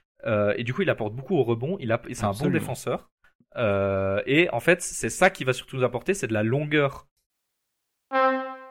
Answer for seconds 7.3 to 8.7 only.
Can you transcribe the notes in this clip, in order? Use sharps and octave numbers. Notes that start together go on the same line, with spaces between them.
C4